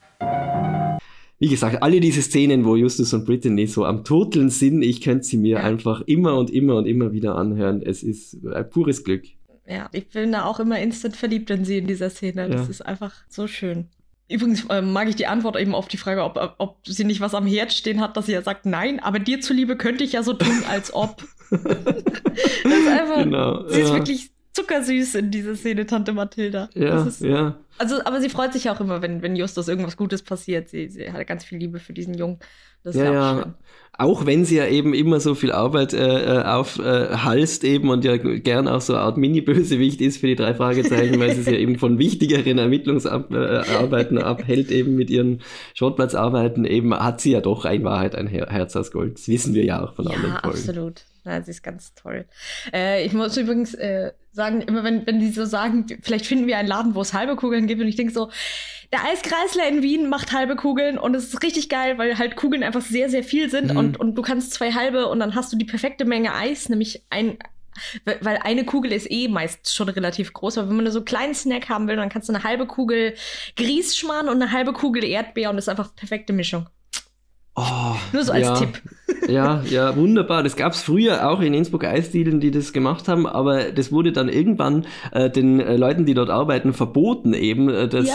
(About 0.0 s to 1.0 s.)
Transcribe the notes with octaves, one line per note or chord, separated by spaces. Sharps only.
E2 C#3 F3 F5
F#5
F5
G2 D#3 F#3
F#5
F5